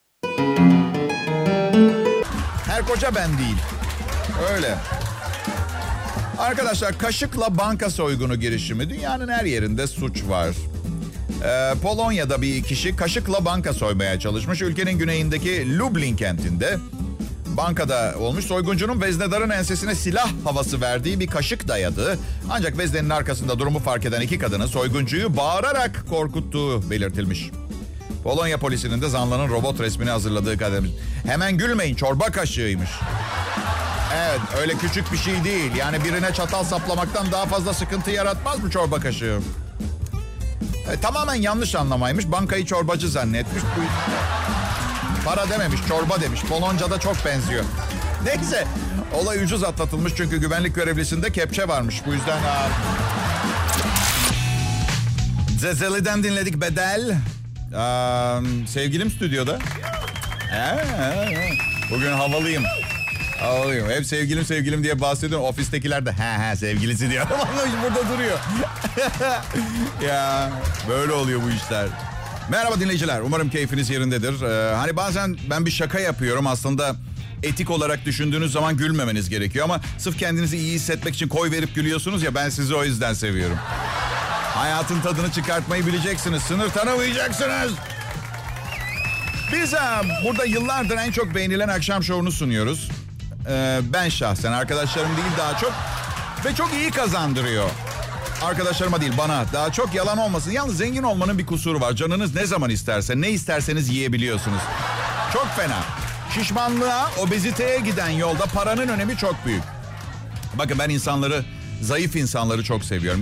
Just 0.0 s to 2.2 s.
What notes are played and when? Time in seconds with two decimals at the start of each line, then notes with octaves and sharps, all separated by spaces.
0.23 B4
0.38 C#3
0.56 F2
0.70 B2
0.94 D3
1.09 G#5
1.27 D#3
1.46 G3
1.73 A3
1.88 A4
2.05 B4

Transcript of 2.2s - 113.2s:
her koca ben değil. Öyle. Arkadaşlar kaşıkla banka soygunu girişimi dünyanın her yerinde suç var. Ee, Polonya'da bir kişi kaşıkla banka soymaya çalışmış. Ülkenin güneyindeki Lublin kentinde bankada olmuş. Soyguncunun veznedarın ensesine silah havası verdiği bir kaşık dayadı. Ancak veznenin arkasında durumu fark eden iki kadının soyguncuyu bağırarak korkuttuğu belirtilmiş. Polonya polisinin de zanlının robot resmini hazırladığı kadar. Hemen gülmeyin çorba kaşığıymış. Evet öyle küçük bir şey değil. Yani birine çatal saplamaktan daha fazla sıkıntı yaratmaz mı çorba kaşığı? E, tamamen yanlış anlamaymış. Bankayı çorbacı zannetmiş. Para dememiş, çorba demiş. Polonca'da çok benziyor. Neyse, olay ucuz atlatılmış çünkü güvenlik görevlisinde kepçe varmış. Bu yüzden... Ha... Zezeli'den dinledik Bedel. Ee, sevgilim stüdyoda. Ee, bugün havalıyım. Havalıyım. Hep sevgilim sevgilim diye bahsediyorum. Ofistekiler de he he sevgilisi diyor. Burada duruyor. ya böyle oluyor bu işler. Merhaba dinleyiciler. Umarım keyfiniz yerindedir. Ee, hani bazen ben bir şaka yapıyorum aslında etik olarak düşündüğünüz zaman gülmemeniz gerekiyor ama sırf kendinizi iyi hissetmek için koy verip gülüyorsunuz ya ben sizi o yüzden seviyorum. Hayatın tadını çıkartmayı bileceksiniz. Sınır tanımayacaksınız. Biz ha, burada yıllardır en çok beğenilen akşam şovunu sunuyoruz. Ee, ben şahsen arkadaşlarım değil daha çok ve çok iyi kazandırıyor. Arkadaşlarıma değil bana daha çok yalan olmasın. Yalnız zengin olmanın bir kusuru var. Canınız ne zaman isterse ne isterseniz yiyebiliyorsunuz. Çok fena. Şişmanlığa, obeziteye giden yolda paranın önemi çok büyük. Bakın ben insanları, zayıf insanları çok seviyorum.